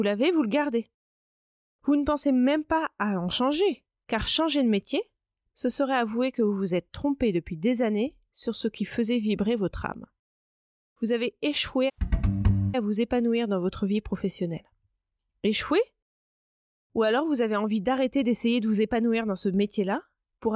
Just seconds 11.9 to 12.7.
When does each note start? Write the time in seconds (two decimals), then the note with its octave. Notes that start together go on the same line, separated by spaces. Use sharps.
12.01 F3
12.12 E3
12.23 G2
12.45 G2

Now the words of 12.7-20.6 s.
à vous épanouir dans votre vie professionnelle. Échoué Ou alors vous avez envie d'arrêter d'essayer de vous épanouir dans ce métier-là pour